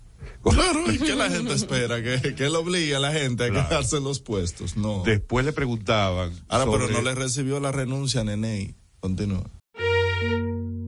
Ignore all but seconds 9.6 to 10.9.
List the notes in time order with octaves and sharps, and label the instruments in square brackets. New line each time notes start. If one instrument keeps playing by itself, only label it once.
[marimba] F#2 [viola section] A#4
[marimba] A#3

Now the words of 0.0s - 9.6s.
Claro, ¿y qué la gente espera? ¿Que, que le obligue a la gente a claro. quedarse en los puestos? No. Después le preguntaban. Ahora, sobre... pero no le recibió la renuncia a Nene. Continúa.